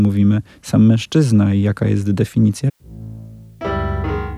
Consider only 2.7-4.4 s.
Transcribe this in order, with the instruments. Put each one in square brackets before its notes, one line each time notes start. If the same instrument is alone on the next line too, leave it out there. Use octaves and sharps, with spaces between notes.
[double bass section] A1
[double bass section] C#2 F#2 B3 [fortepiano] G3 E4
[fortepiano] D#3 G#3